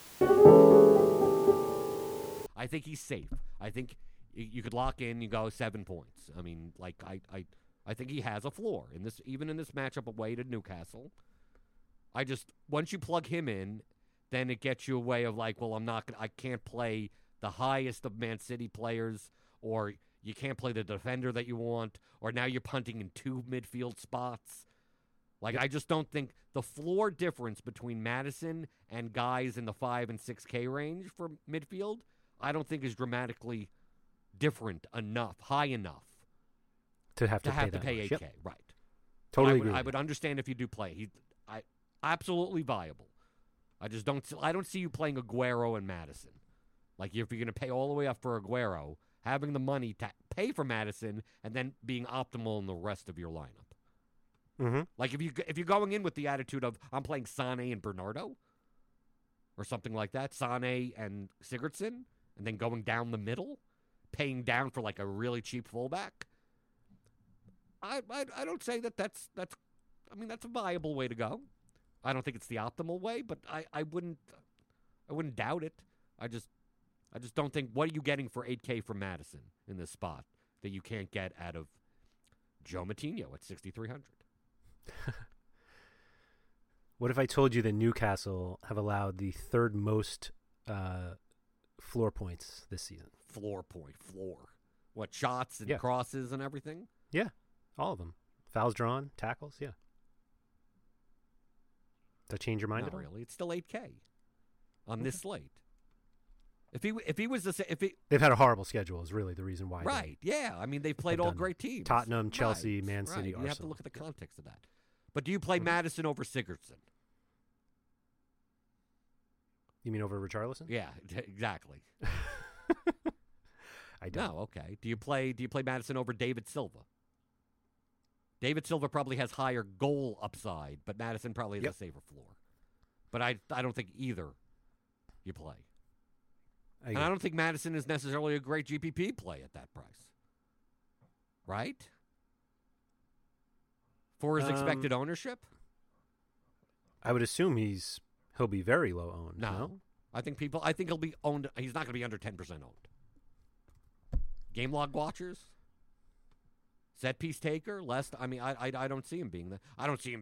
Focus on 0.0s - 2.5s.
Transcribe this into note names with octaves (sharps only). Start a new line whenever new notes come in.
F#4
G4
G#4
E3 G#3 C#4 G4 A4
F#4 G#4
G4
G4
G4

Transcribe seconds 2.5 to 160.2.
I think he's safe. I think you could lock in. You go seven points. I mean, like I I I think he has a floor in this even in this matchup away to Newcastle. I just once you plug him in, then it gets you a way of like, well, I'm not gonna, I can't play the highest of Man City players, or you can't play the defender that you want, or now you're punting in two midfield spots. Like I just don't think the floor difference between Maddison and guys in the five and six K range for midfield, I don't think is dramatically different enough, high enough to have to, to pay have to pay much. eight Yep. K. Right. Totally I would, agree. I would understand if you do play. He, I absolutely viable. I just don't. I don't see you playing Aguero and Maddison. Like if you're going to pay all the way up for Aguero, having the money to pay for Maddison and then being optimal in the rest of your lineup. Mhm. Like if you if you're going in with the attitude of I'm playing Sane and Bernardo, or something like that, Sane and Sigurdsson, and then going down the middle, paying down for like a really cheap fullback. I, I I don't say that that's that's I mean that's a viable way to go. I don't think it's the optimal way, but I, I wouldn't I wouldn't doubt it. I just I just don't think what are you getting for 8K from Maddison in this spot that you can't get out of Joe Moutinho at 6300. What if I told you that Newcastle have allowed the third most uh, floor points this season? Floor point, floor. What shots and Yeah. crosses and everything? Yeah, all of them. Fouls drawn, tackles. Yeah. Does that change your mind Not at all? really. It's still 8K on this slate. If he if he was the sa- if he They've had a horrible schedule. Is really the reason why. Right. Yeah. I mean, they've played all great teams. Tottenham, Chelsea, Right, Man right. City, You have to look at the context of that. But do you play mm-hmm. Maddison over Sigurdsson? You mean over Richarlison? Yeah, exactly. I don't. No, okay. Do you play do you play Maddison over David Silva? David Silva probably has higher goal upside, but Maddison probably has Yep. a safer floor. But I I don't think either you play. I And. I don't think Maddison is necessarily a great GPP play at that price. Right? For his Um, expected ownership? I would assume he's he'll be very low owned. No. I think people I think he'll be owned he's not going to be under 10% owned. Game log watchers? Set piece taker? Less I mean I I, I don't see him being the I don't see him